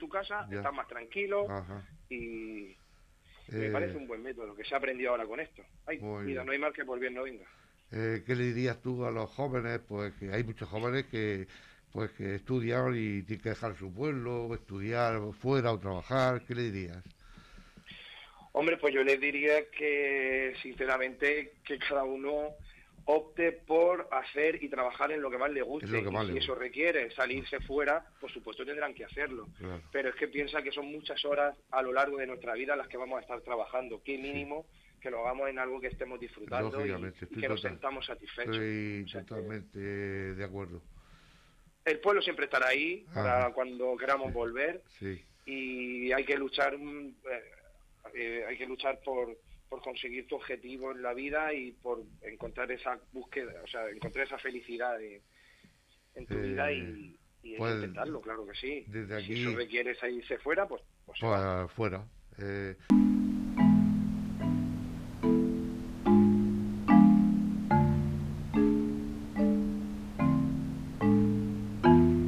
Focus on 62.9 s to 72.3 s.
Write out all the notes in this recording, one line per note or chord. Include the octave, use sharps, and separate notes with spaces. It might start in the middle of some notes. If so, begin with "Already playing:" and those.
Already playing: G#3 B3 D4
G#2 E3 G#3 B3
G#2 E3 B3 D4
E3 G#3 B3 E4 A4
G#2 G#3 D4 F4
F3 G#3 B3 D4
F2 D3 A3
A3 D4 G#4
G#3 D4 A4 D5
E2 D3 F3 A3 C4
A2 G#3 D4
F2 E3 B3 F4